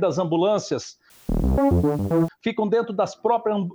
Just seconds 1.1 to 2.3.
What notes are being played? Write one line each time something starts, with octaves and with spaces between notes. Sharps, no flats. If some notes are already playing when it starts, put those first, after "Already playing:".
D#1
C2
C#4
F2
D3
G2
E3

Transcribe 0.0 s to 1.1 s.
das ambulâncias,